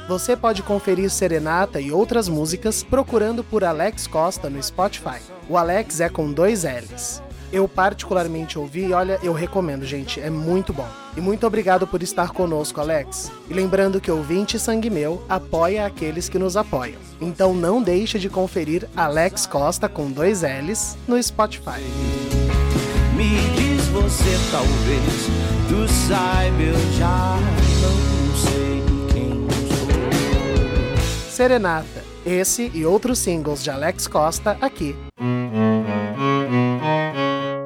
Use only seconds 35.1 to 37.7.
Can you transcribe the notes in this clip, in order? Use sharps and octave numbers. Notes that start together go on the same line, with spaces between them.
B2 B3
A2 A3
G#2 G#3
C#3 C#4
B2 B3
D#3 D#4
C#3 C#4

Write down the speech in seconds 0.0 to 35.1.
você pode conferir Serenata e outras músicas procurando por Alex Costa no Spotify. O Alex é com dois L's. Eu particularmente ouvi e olha, eu recomendo, gente, é muito bom. E muito obrigado por estar conosco, Alex. E lembrando que ouvinte Sangue Meu apoia aqueles que nos apoiam. Então não deixe de conferir Alex Costa com dois L's no Spotify. Me diz você talvez, tu saiba eu já não sei quem sou. Serenata, esse e outros singles de Alex Costa aqui